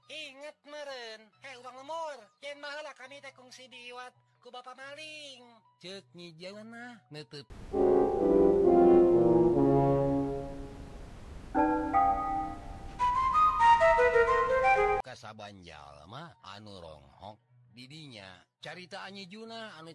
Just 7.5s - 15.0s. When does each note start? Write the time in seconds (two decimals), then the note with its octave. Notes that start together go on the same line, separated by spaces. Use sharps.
7.73 D2 G#3 C#4 F#4 G4
8.18 F3 G3 D4 E4 G4 B4
8.64 F3 F#3 G#3 C4 F4
9.12 A#2 E3
9.53 C#3
11.55 C#4 D#4 B4 D5 A5
11.94 F5 G5 G#5 D#6
13.00 B5
13.15 C6
13.33 D#6
13.59 A#5
13.81 E5
13.98 B4
14.13 A#4
14.27 C6
14.49 C5
14.63 G5
14.77 G#4